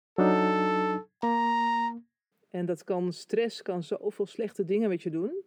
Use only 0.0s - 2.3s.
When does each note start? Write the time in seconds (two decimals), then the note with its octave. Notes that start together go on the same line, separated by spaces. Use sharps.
0.18 F#3 D4 D#4 A4
1.23 A#3 A#5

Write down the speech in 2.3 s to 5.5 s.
En dat kan stress, kan zoveel slechte dingen met je doen.